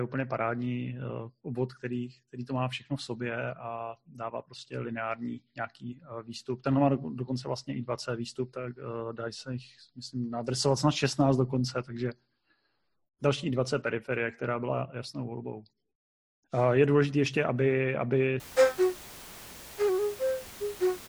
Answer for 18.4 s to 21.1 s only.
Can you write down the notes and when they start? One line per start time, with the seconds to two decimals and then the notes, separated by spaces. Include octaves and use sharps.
18.57 C5
18.78 F#4
19.79 G#4
19.89 F#4
19.99 G#4
20.20 C5
20.60 G#4
20.81 F#4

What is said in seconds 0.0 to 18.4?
je úplně parádní eh, obvod, který, který to má všechno v sobě a dává prostě lineární nějaký výstup. Tenhle má dokonce vlastně i 20 výstup, tak dají se jich, myslím, nadresovat na 16 dokonce, takže další 20 periferie, která byla jasnou volbou. Je důležité ještě, aby, aby